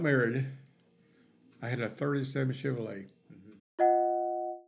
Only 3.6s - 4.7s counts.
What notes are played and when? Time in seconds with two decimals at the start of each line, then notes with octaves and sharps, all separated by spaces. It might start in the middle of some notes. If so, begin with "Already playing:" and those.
3.79 F4 D#5 F#5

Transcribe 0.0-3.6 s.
married, I had a '37 Chevrolet,